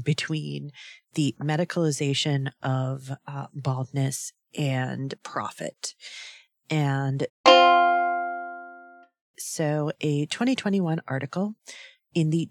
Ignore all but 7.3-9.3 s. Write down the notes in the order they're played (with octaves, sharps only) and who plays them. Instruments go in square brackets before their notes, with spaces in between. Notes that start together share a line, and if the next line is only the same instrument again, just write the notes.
[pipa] C4 F4